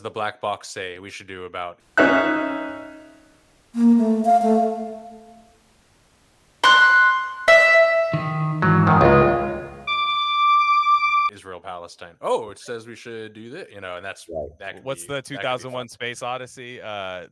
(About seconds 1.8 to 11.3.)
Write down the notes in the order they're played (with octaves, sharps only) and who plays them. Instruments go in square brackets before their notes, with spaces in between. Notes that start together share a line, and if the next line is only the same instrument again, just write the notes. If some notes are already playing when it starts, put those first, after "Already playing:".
[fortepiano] C#4 D#4 E5 F#6
[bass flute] A#3
A3
F5
A3
[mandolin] C6 F#6
E5
[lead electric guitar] D#3
[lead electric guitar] G#2 E3 [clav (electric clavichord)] F#3
[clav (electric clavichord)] F#2 D#3
[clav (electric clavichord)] C#2 G#3 [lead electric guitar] F4
[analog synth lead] D6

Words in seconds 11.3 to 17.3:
Israel Palestine? Oh, it says we should do that, you know, and that's Right. that. What's be- the that could be 2001. Space Odyssey? Uh,